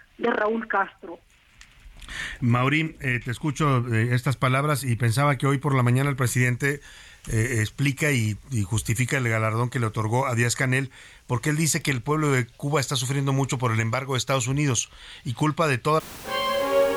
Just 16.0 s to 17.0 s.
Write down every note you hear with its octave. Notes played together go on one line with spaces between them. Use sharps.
C5 C#5 G5 C6
C#4 G4 A#4 C#5